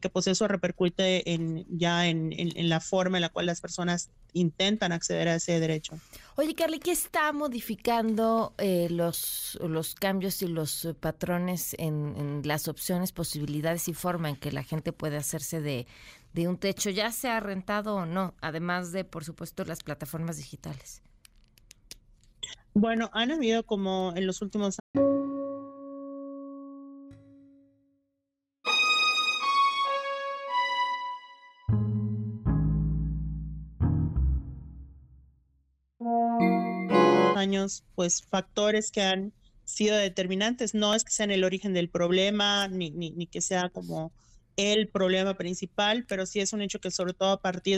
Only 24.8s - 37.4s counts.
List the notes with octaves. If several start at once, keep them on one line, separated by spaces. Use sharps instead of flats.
C#4 C#5
D#6
C#6
C#5
B5
A2 G#3
A#1 D#3 G#3 C#4
F1 A#2 D#3 C#4
C2
A#3
F#3 E4 C7
C#3 F#3 G#3 D4 F4 B4 G#5 C6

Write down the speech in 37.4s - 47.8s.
años, pues factores que han sido determinantes. No es que sean el origen del problema, ni, ni, que sea como el problema principal, pero sí es un hecho que sobre todo a partir